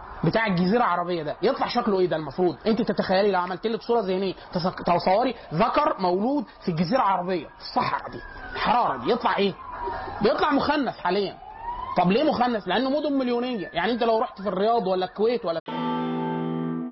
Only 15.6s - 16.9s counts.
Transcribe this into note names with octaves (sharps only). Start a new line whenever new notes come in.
E3 B3 G4 A4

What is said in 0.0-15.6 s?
بتاع الجزيرة العربية ده يطلع شكله إيه ده المفروض؟ أنت تتخيلي لو عملت لك صورة ذهنية تص- تصوري ذكر مولود في الجزيرة العربية في الصحراء دي الحراره دي يطلع إيه؟ بيطلع مخنث حاليا. طب ليه مخنث؟ لأنه مدن مليونية، يعني أنت لو رحت في الرياض ولا الكويت ولا